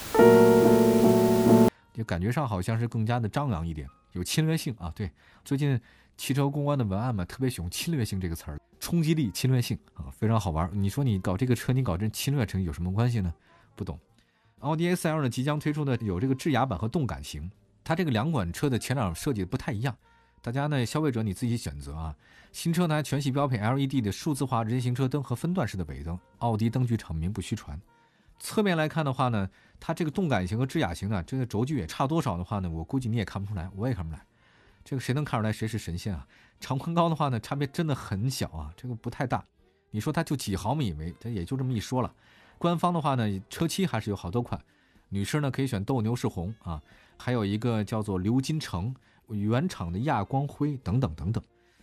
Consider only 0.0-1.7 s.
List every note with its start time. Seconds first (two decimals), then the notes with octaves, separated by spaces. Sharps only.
0.14 A4
0.19 A#2 F#3 A3 A#4
0.62 A#2 F#3 A3
1.04 A#2 F#3 A3
1.46 A#2 F#3 A3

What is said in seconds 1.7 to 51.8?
就感觉上好像是更加的张扬一点。有侵略性啊！对，最近汽车公关的文案嘛，特别喜欢“侵略性”这个词儿，冲击力、侵略性啊，非常好玩。你说你搞这个车，你搞这侵略成有什么关系呢？不懂。奥迪 A4L 呢，即将推出的有这个智雅版和动感型，它这个两款车的前脸设计不太一样，大家呢，消费者你自己选择啊。新车呢，全系标配 LED 的数字化人行车灯和分段式的尾灯，奥迪灯具厂名不虚传。侧面来看的话呢，它这个动感型和智雅型呢，这个轴距也差多少的话呢，我估计你也看不出来，我也看不出来。这个谁能看出来谁是神仙啊？长宽高的话呢，差别真的很小啊，这个不太大。你说它就几毫米没，它也就这么一说了。官方的话呢，车漆还是有好多款，女士呢可以选斗牛士红啊，还有一个叫做鎏金橙、原厂的亚光灰等等等等。